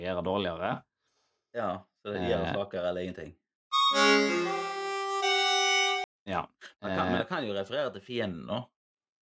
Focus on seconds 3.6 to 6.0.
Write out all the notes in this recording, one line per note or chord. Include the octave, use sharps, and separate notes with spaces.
C#6 D#6
G#3 C#4
F3
G4
G4 F#5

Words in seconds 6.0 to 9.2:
Ja. Men, kan, men Eh, det kan jo referere til fienden, da.